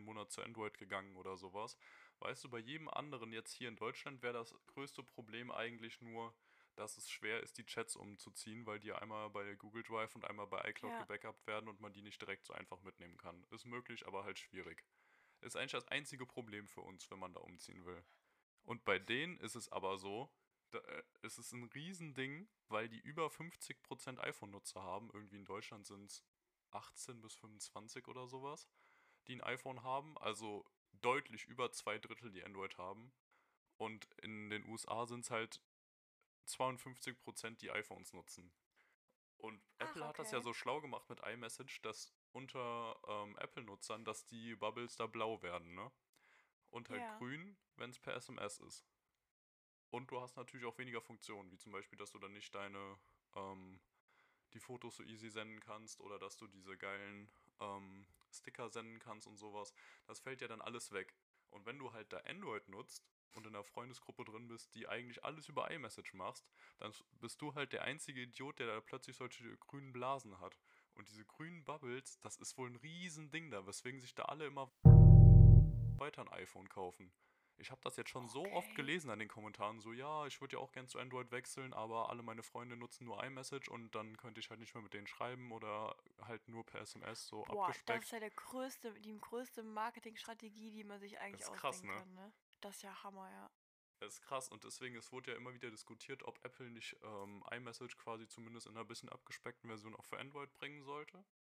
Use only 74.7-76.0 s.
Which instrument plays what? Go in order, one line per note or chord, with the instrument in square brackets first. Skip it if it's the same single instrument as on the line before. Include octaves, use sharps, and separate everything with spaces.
[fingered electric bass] F#1 C2 A#2 D#3